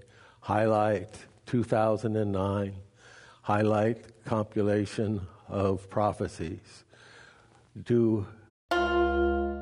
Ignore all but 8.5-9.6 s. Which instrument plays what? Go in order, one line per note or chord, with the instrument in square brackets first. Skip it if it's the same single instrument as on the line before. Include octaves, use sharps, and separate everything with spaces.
[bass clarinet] C#2 [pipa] F4